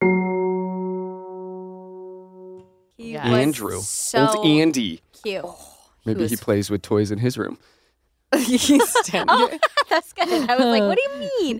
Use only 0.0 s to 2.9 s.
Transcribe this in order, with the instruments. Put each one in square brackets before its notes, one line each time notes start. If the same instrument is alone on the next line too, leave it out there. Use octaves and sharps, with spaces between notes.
[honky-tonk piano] F#3 C7